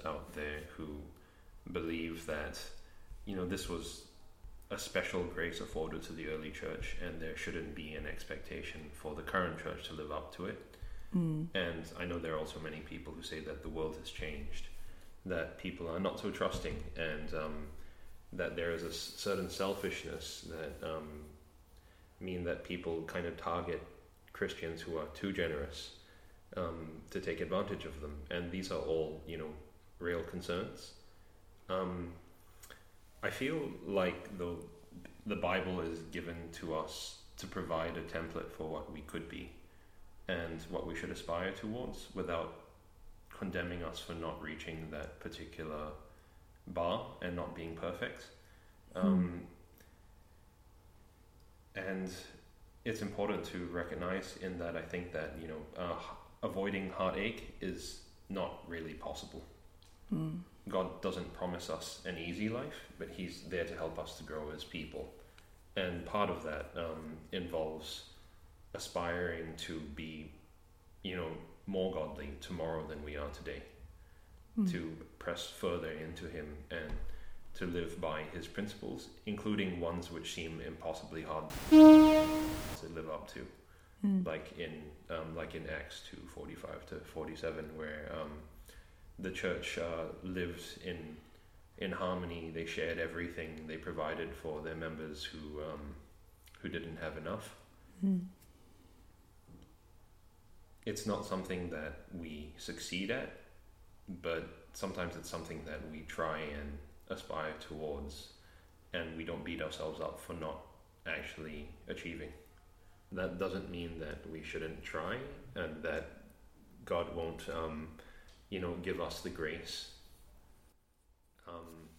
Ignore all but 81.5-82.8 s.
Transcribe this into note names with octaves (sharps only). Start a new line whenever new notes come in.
D#4